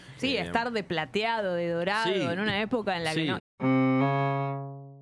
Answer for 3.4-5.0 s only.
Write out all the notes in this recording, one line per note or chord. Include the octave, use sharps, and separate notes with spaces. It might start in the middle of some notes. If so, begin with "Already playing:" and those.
C3
C#3